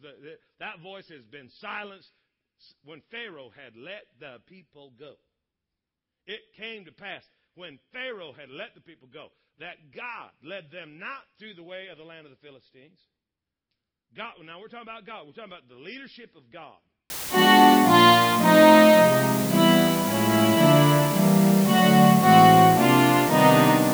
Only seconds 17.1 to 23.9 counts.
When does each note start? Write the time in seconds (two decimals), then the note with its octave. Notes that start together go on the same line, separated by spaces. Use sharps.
17.34 F3 G#3 B3 D4 F#4
17.88 A#2 F3 A#3 F4
18.43 F3 A3 C4 D#4
18.97 C3 F3 G#3
19.51 E3 G3 B3 E4
20.05 A2 F3 G#3 C#4 E4
20.60 D3 F3 A#3 D4
21.15 E3 G3 A#3
21.68 D3 F#3 A3 F#4
22.22 A2 E3 G#3 C4 F#4
22.78 C3 F3 A#3 D4 F4
23.31 C3 D#3 G3 B3 D4 D#4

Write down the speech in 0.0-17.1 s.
That, that voice has been silenced when Pharaoh had let the people go. It came to pass when Pharaoh had let the people go that God led them not through the way of the land of the Philistines. God, now we're talking about God. We're talking about the leadership of God.